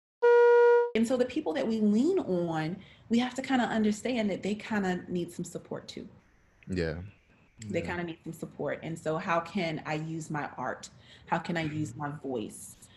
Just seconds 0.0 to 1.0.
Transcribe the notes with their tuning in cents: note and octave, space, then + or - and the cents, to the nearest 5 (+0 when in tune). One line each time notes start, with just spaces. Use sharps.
A#4 +40